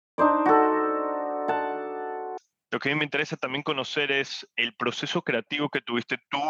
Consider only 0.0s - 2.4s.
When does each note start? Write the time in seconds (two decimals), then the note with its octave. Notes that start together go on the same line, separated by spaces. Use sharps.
0.18 D4 D#4 C5 D5
0.46 F#4 A4
1.48 F#5 A5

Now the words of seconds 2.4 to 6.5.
lo que a mí me interesa también conocer es el proceso creativo que tuviste tú